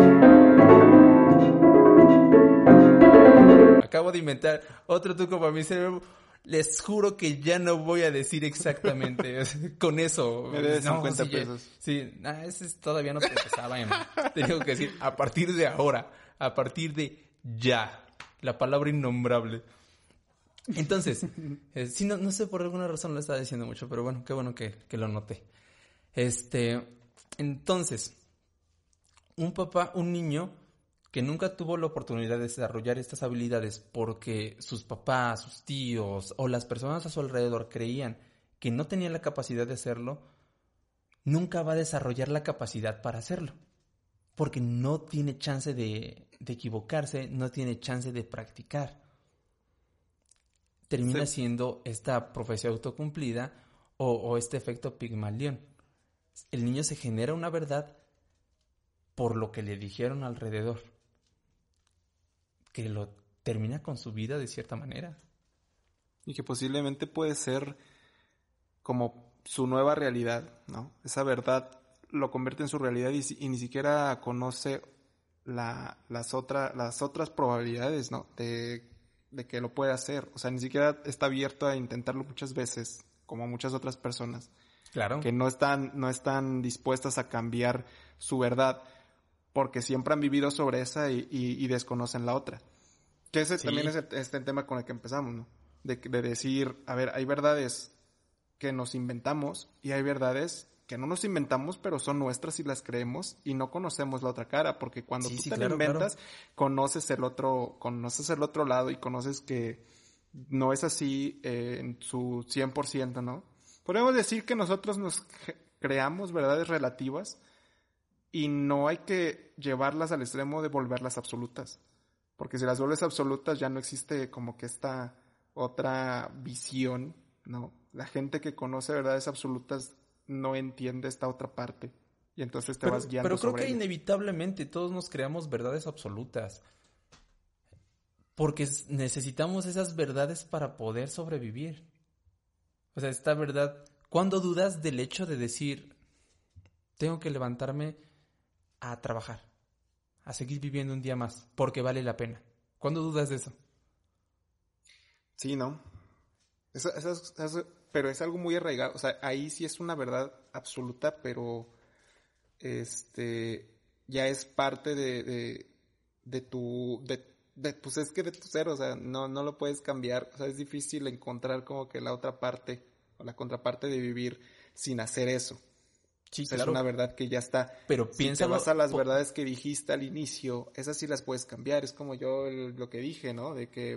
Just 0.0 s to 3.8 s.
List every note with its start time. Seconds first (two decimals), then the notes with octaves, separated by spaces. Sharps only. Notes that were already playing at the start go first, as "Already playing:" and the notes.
Already playing: C#3 F#3 A3 C#4
0.22 C4 D#4
0.58 A2 E3 C#4 E4
0.69 F#4 A4
0.80 D#4 F#4
0.92 C4 D#4
1.27 C#3 E3
1.62 C#4 E4
1.74 E4 G#4
1.85 D#4 F#4
1.96 C3 E3 C#4 E4
2.32 A3 C#4
2.66 C#3 F#3 C4 D#4
3.01 C#4 E4
3.13 A3 C#4
3.25 C4
3.36 C3 C4
3.40 F#3
3.48 A3 C#4
3.59 A3 C#4